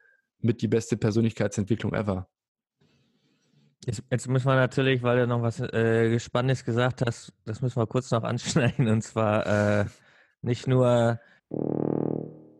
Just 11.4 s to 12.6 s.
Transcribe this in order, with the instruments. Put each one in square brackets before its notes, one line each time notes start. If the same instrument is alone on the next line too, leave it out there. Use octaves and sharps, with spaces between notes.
[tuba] D#1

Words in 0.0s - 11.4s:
Mit die beste Persönlichkeitsentwicklung ever. Jetzt, jetzt müssen wir natürlich, weil du noch was äh, Spannendes gesagt hast, das müssen wir kurz noch anschneiden. Und zwar äh, nicht nur